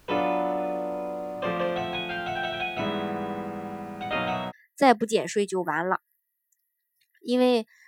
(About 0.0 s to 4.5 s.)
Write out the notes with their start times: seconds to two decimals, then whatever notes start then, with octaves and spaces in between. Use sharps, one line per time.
0.08 F#3 B3 D4 F4 A4 B4
1.42 F3 A3 C4 C5 D5
1.60 C5 D5
1.76 E5 F#5
1.93 F#5 G#5
2.09 F5 G5
2.26 E5 F#5
2.35 G5
2.43 E5 F#5
2.53 G5
2.60 F#5 G#5
2.77 G#2 E3 G3 B3 E5 F#5
4.01 F#5
4.11 B2 F#3 A#3 D#4 D#5 F5
4.27 E5 F#5